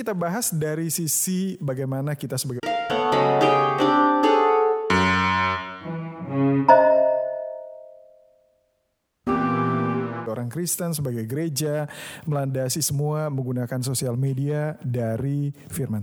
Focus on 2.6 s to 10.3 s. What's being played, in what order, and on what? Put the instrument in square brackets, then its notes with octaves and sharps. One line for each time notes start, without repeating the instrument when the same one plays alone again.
[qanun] A#4 F5
A3 B3 C#5 F#5
C#3 F#3 G#3 B5
G4 G#4 C#5 G5
C4 D4 G4
G#4 A4 C#5 F#5
[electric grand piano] F#2
[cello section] E3
C#3
[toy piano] C5 D#5 E5 A#5
[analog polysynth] A#2 E3 [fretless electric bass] B3 C4 [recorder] G4